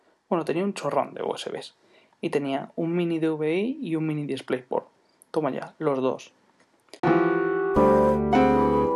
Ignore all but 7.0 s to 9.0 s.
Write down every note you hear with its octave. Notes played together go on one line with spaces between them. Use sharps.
E3 F3 F#4 G4
D2 G3 A3 D4 C5
C4 G#4 F#5
E3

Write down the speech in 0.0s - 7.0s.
Bueno, tenía un chorrón de USBs. Y tenía un mini DVI y un mini DisplayPort. Toma ya, los dos.